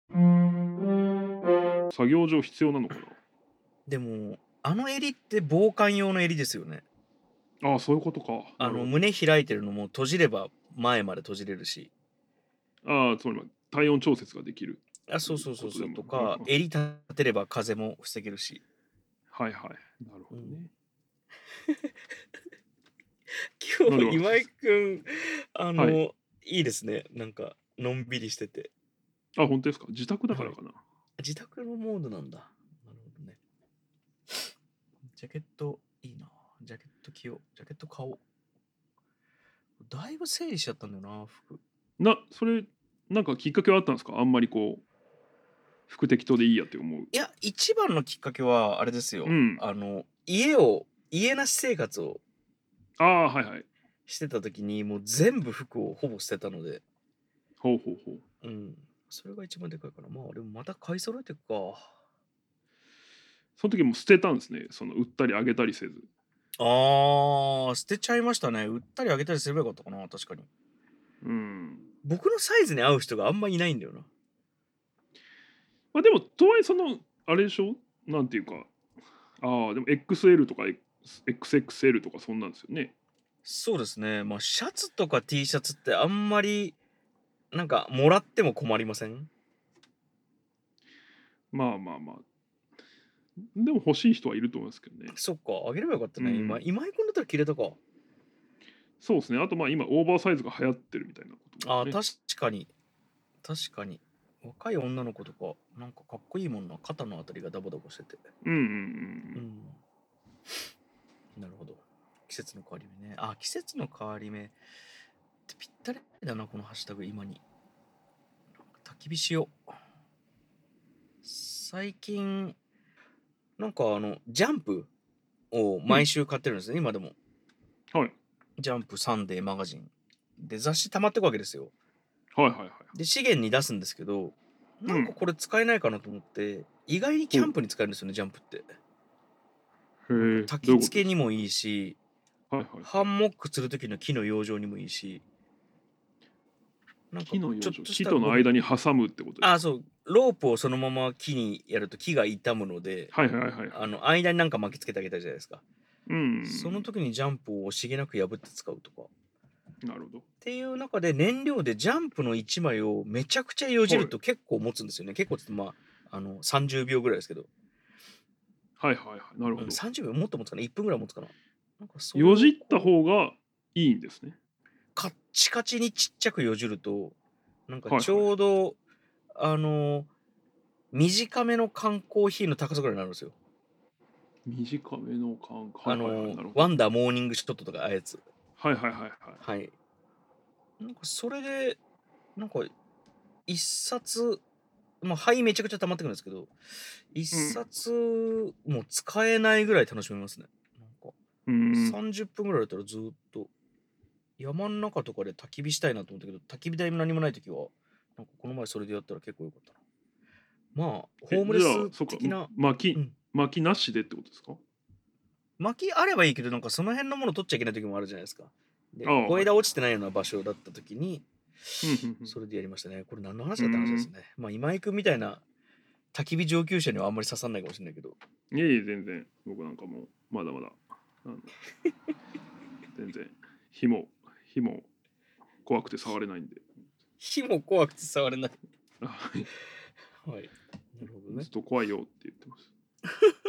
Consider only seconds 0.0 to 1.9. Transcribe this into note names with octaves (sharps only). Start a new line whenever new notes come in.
F3
G3
F3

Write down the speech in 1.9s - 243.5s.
作業上必要なのかな。でも、あの襟って防寒用の襟ですよね。ああそういうことか。あの胸開いてるのも閉じれば前まで閉じれるし。ああつまりまあ体温調節ができる。あそうそうそうそう。ことかうん襟立てれば風も防げるし。はいはい。なるほどね、今 なんで日今井くんあの、、はい。いですね。なんかのんびりしてて。あ本当ですか？自宅だからかな、自宅のモードなんだ。なるほどね。ジャケットいいな。ジャケット着よう。ジャケット買おう。だいぶ整理しちゃったんだよな服。なそれなんかきっかけはあったんですか？あんまりこう服適当でいいやって思う。いや一番のきっかけはあれですよ、うん。あの家を家なし生活をああはいはい。してた時にもう全部服をほぼ捨てたので。ほうほうほう。うん。それが一番でかいかな。まあでもまた買い揃えていくか。その時も捨てたんですね。その売ったりあげたりせず。あー捨てちゃいましたね。売ったりあげたりすればよかったかな確かに。うん僕のサイズに合う人があんまいないんだよな。まあでもとはいえそのあれでしょ？なんていうか。ああでも XL とか XXL とかそんなんですよね。そうですね。まあシャツとか T シャツってあんまり なんかもらっても困りません？まあまあまあ。でも欲しい人はいると思いますけどね。そっかあげればよかったね、うん。今今井君だったら着れたかそうですね。あとまあ今オーバーサイズが流行ってるみたいなことも、ね、あー確かに。確かに。若い女の子とかなんかかっこいいもんな。肩のあたりがダボダボしてて。うんうんううん。ん。なるほど。季節の変わり目ね。あ季節の変わり目ってぴったりだなこのハッシュタグ今に。焚き火しよう。最近なんかあのジャンプを毎週買ってるんですね、今でも。うんはいジャンプサンデーマガジン。で雑誌溜まってくわけですよ。はいはいはい。で資源に出すんですけどなんかこれ使えないかなと思って、意外にキャンプに使えるんですよね、ジャンプって。焚き付けにもいいしはいはい。ハンモックする時の木の養生にもいいし。なんかちょっと木との間に挟むってことですあそう。ロープをそのまま木にやると木が傷むのではいはいはいはい。あの間になんか巻きつけてあげたいじゃないですか、うん。その時にジャンプを惜しげなく破って使うとか。っなるほど。ていう中で燃料でジャンプの1枚をめちゃくちゃよじると結構持つんですよね、結構ってま ああの30秒ぐらいですけど。はいはいはい。なるほうんど30秒もっと持つかな？1分ぐらい持つかな？なんかそう。よじった方がいいんですね。カッチカチにちっちゃくよじるとなんはいはい。かちょうど、あの短めの缶コーヒーの高さぐらいになるんですよ。短めの缶あはいはいはいのワンダーモーニングショットとかああいうやつ。はいはいはいはい。はい。なんかそれでなんか一冊まあ灰めちゃくちゃ溜まってくるんですけど一冊もう使えないぐらい楽しめますね。なんかうん。30分ぐらいだったらずっと。山の中とかで焚き火したいなと思ったけど焚き火台も何もない時はなんかこの前それでやったら結構よかったな。まあホえームレス的な巻き、うん巻きなしでってことですか？薪あればいいけどなんかその辺のもの取っちゃいけない時もあるじゃないですか。でああ小枝落ちてないような場所だった時にそれでやりましたね。これ何の話だった話ですね。まあ今井君みたいな焚き火上級者にはあんまり刺さんないかもしれないけど。いえいえ全然。僕なんかもうまだまだ全然。火も火も怖くて触れないんで。火も怖くて触れない。はい。はい。なるほどね。ずっと怖いよって言ってます